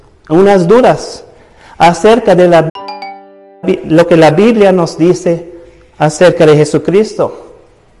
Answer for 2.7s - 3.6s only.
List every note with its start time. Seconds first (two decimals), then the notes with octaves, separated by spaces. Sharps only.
2.75 G3 D4 G4 B5
2.88 G#5
3.02 G5